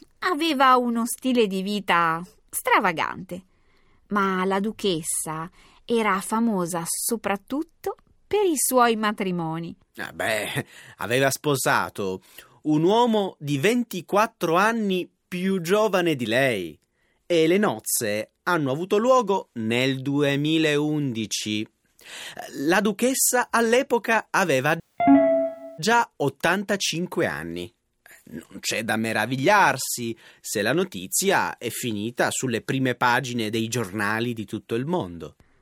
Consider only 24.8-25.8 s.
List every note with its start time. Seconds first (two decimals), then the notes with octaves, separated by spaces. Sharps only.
25.00 F5
25.07 C#4
25.15 E5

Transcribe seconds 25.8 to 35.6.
già 85 anni. Non c'è da meravigliarsi se la notizia è finita sulle prime pagine dei giornali di tutto il mondo.